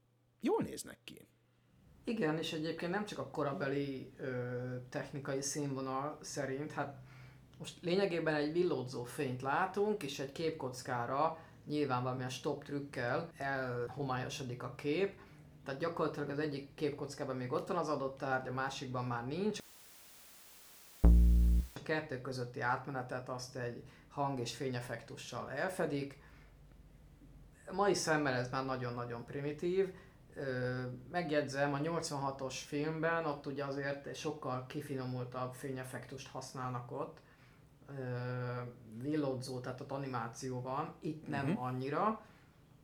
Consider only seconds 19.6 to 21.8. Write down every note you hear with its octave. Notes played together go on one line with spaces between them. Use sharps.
A#1